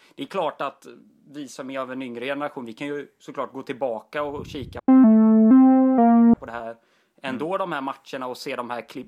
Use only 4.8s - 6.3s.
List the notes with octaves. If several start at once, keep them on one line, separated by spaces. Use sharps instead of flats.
C4
A3
C4
A#3